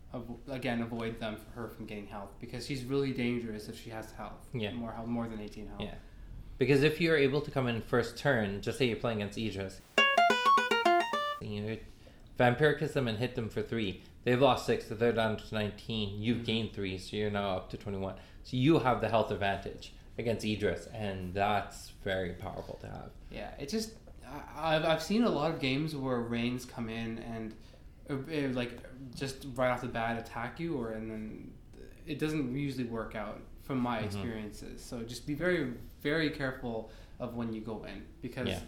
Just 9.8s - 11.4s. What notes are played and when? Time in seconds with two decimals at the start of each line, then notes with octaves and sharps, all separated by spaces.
9.98 C#5
10.17 F5
10.30 B4
10.46 C#6
10.57 B4
10.71 A#4
10.85 F4
11.00 A#5
11.13 D5